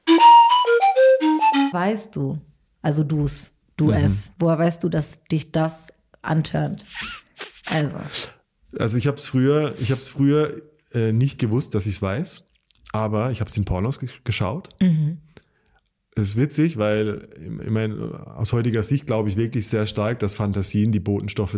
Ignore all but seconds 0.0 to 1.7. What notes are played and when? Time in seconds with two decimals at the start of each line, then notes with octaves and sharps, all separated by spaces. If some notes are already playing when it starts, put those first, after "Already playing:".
0.07 E4
0.19 A#5
0.50 B5
0.66 A#4
0.81 G5
0.96 C5
1.20 D#4
1.40 A5
1.53 C#4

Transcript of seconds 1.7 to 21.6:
weißt du, also du's, du Mhm. es, woher weißt du, dass dich das antörnt? Also, Also ich habe es früher, ich habe es früher äh, nicht gewusst, dass ich es weiß, aber ich habe es in Pornos ge geschaut. Mhm. Es ist witzig, weil ich meine, aus heutiger Sicht glaube ich wirklich sehr stark, dass Fantasien die Botenstoffe